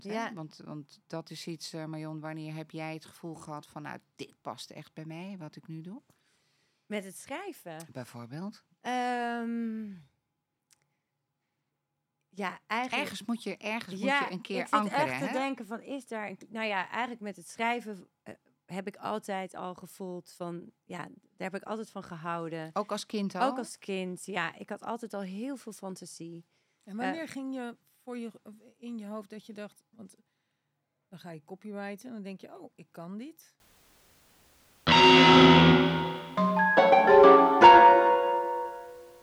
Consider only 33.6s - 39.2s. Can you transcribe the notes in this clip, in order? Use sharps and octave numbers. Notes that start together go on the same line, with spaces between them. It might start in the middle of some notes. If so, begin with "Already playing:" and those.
E2 C4 F#4 A#5
F#3 C6
A5 G#6
A3 C#5 F#5
G5
G4 G#4 C#5 A5 C6 A6
F#3 C#4 E4 F#5 G5 D6
F4 B4 C#5 A#5